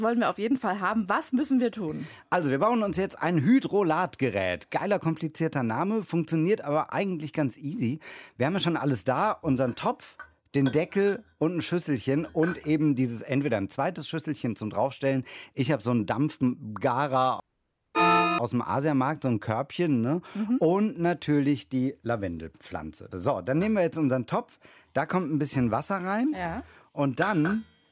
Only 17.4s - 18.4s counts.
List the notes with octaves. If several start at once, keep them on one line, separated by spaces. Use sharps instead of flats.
F3 E4 F4 A4 D#6 E6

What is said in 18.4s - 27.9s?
aus dem Asiamarkt, so ein Körbchen, ne? Mhm. Und natürlich die Lavendelpflanze. So, dann nehmen wir jetzt unseren Topf. Da kommt ein bisschen Wasser rein. Ja. Und dann